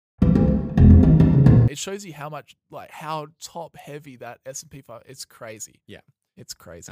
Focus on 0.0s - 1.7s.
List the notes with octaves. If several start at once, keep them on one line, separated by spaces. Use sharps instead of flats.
E3
D2
A3
E1
F2
D#3
D4
C#3
D#1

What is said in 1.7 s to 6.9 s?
It shows you how much, like, how top heavy that S&P 5. It's crazy. Yeah. it's crazy.